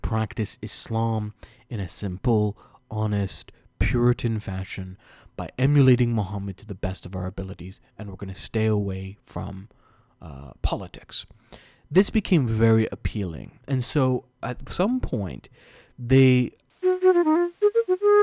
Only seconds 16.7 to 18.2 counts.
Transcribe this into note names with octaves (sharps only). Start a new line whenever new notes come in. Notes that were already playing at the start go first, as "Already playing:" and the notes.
F#4
F#4
F4
D#4
F4
G#4
A#4
F#4
G#4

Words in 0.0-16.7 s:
practice Islam in a simple, honest, Puritan fashion by emulating Muhammad to the best of our abilities, and we're going to stay away from uh, politics. This became very appealing. And so at some point, the